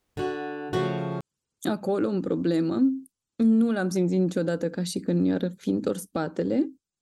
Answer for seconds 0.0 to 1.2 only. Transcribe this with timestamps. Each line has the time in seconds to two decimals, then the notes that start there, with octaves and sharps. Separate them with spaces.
0.17 D3 F#4
0.73 C#3 F3 A3 F#4